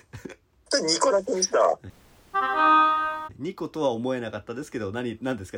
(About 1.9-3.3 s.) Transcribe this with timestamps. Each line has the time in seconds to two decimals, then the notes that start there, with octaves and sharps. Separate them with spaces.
2.35 G4
2.41 C4
2.48 G4
2.55 D#4